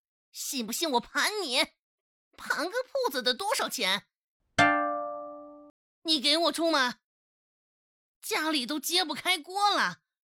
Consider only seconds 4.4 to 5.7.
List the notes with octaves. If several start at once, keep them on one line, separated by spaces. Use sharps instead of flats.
D4 F5 G5 A5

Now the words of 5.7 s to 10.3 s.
你给我出吗？家里都揭不开锅了，